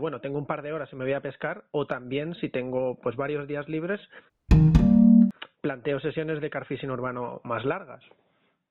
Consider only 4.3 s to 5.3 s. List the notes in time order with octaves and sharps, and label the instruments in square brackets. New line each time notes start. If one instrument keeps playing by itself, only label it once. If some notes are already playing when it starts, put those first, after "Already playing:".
[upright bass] D#3
G3 A#3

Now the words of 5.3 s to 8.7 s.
planteo sesiones de car fishing urbano más largas.